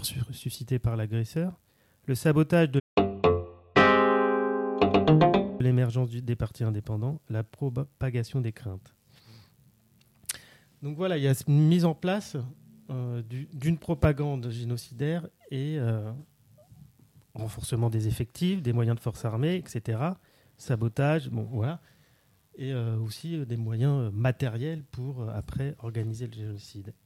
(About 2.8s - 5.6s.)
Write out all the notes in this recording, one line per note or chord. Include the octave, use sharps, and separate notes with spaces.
G2
F2
G2 G#3 C4 G4
G2
G2
D#3
F3
G3